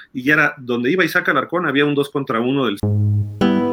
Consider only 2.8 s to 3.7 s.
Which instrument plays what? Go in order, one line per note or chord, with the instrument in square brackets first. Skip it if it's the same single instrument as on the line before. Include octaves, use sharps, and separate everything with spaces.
[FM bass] G#2
[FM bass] G3 [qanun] B3 E4